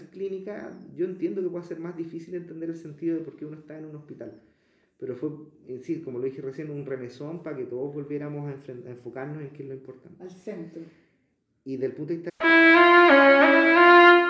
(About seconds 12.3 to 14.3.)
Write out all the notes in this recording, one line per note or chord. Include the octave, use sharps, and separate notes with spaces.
E4
F4
C#4
E4
F4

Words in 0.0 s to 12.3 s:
clínica, yo entiendo que puede ser más difícil entender el sentido de por qué uno está en un hospital pero fue, sí, como lo dije recién, un remesón para que todos volviéramos a, enfocarnos en qué es lo importante. Al centro. Y del punto de vista